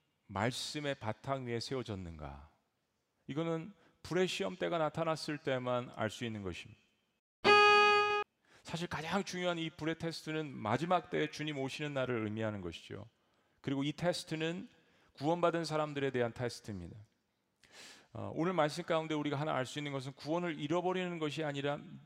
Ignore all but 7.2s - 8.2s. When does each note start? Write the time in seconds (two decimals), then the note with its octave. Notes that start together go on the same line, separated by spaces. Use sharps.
7.45 G#4